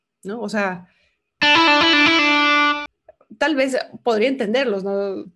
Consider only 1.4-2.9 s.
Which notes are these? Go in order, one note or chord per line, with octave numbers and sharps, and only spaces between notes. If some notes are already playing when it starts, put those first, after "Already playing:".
D4
E4
D4
E4
D4
E4
D4